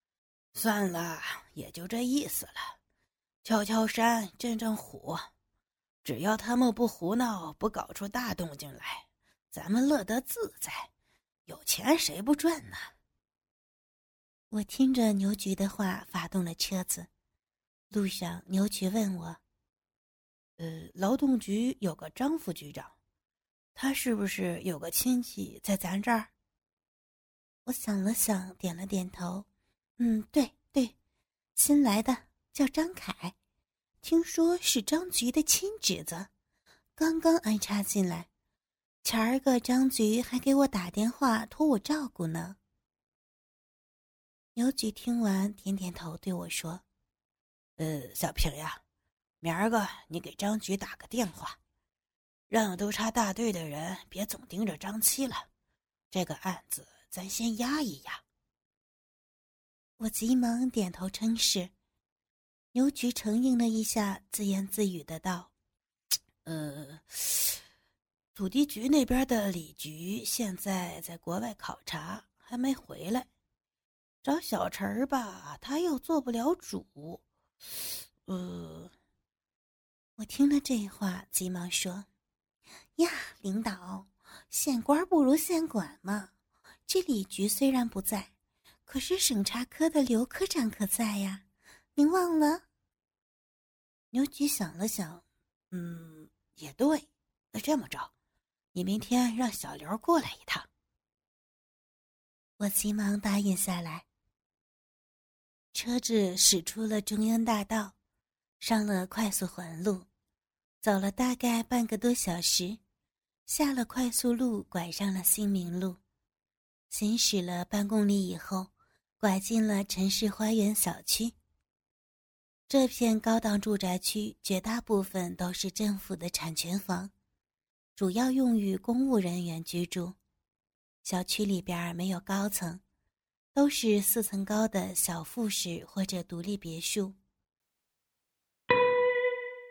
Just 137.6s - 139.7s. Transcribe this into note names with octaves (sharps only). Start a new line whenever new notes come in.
B4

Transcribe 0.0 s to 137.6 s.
算了，也就这意思了。敲敲山，震震虎，只要他们不胡闹，不搞出大动静来，咱们乐得自在。有钱谁不赚呢？我听着牛局的话，发动了车子。路上，牛局问我。呃，劳动局有个张副局长，他是不是有个亲戚在咱这儿？我想了想，点了点头。嗯，对对，新来的叫张凯，听说是张局的亲侄子，刚刚安插进来。前儿个张局还给我打电话托我照顾呢。牛局听完点点头，对我说：“呃，小平呀。”明儿个你给张局打个电话，让督察大队的人别总盯着张七了，这个案子咱先压一压。我急忙点头称是。牛局承应了一下，自言自语的道：“呃，土地局那边的李局现在在国外考察，还没回来。找小陈儿吧，他又做不了主。呃。”我听了这话，急忙说：“呀，领导，县官不如县管嘛。这李局虽然不在，可是审查科的刘科长可在呀。您忘了？”牛局想了想，嗯，也对。那这么着，你明天让小刘过来一趟。我急忙答应下来。车子驶出了中央大道。上了快速环路，走了大概半个多小时，下了快速路，拐上了新民路。行驶了半公里以后，拐进了城市花园小区。这片高档住宅区绝大部分都是政府的产权房，主要用于公务人员居住。小区里边没有高层，都是四层高的小复式或者独立别墅。